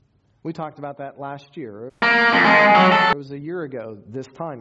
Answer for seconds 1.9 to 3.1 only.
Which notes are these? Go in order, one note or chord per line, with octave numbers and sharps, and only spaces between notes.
A#3
F2
G#3
F#3
A4